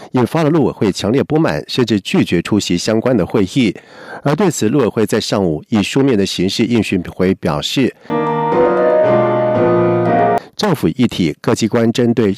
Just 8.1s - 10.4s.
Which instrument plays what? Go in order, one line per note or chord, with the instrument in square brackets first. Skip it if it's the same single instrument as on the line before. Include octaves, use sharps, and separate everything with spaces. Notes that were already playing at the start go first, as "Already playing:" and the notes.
Already playing: [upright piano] D#3 A#3 D4
[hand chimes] A#5
[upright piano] F#3 B3 F4 [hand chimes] B4
[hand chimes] D5
D#5
D#5
[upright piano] B2 G#3 D4 F4
A#2 F3 B3 F4
[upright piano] F#3 A#3 D#4 F#4 [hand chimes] F5
[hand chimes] G#4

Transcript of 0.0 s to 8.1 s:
引发了陆委会强烈不满，甚至拒绝出席相关的会议。而对此，陆委会在上午以书面的形式应询回表示，